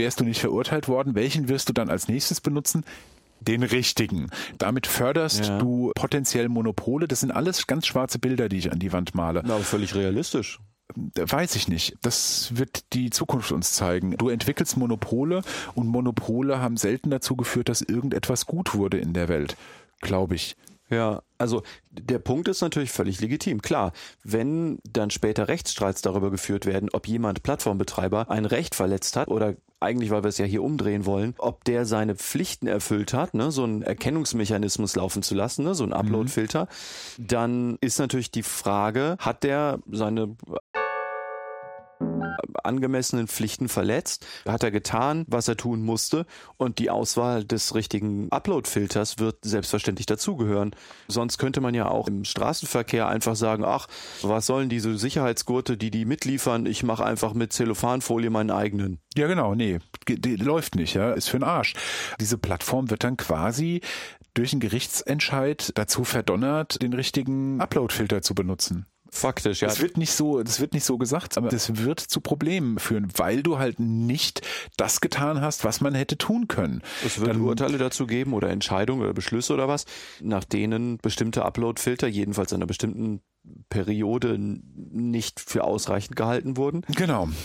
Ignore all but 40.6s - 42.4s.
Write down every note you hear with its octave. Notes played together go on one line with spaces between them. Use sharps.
A4 C5 C#5 F#5 A5 D6
E2 A3 C4
G5 F6 G6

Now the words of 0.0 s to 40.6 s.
wärst du nicht verurteilt worden. Welchen wirst du dann als nächstes benutzen? Den richtigen. Damit förderst ja. du potenziell Monopole. Das sind alles ganz schwarze Bilder, die ich an die Wand male. Na, aber völlig realistisch. Weiß ich nicht. Das wird die Zukunft uns zeigen. Du entwickelst Monopole und Monopole haben selten dazu geführt, dass irgendetwas gut wurde in der Welt. Glaube ich. Ja, also der Punkt ist natürlich völlig legitim. Klar, wenn dann später Rechtsstreits darüber geführt werden, ob jemand Plattformbetreiber ein Recht verletzt hat oder eigentlich, weil wir es ja hier umdrehen wollen, ob der seine Pflichten erfüllt hat, ne, so einen Erkennungsmechanismus laufen zu lassen, ne, so ein Upload-Filter, dann ist natürlich die Frage, hat der seine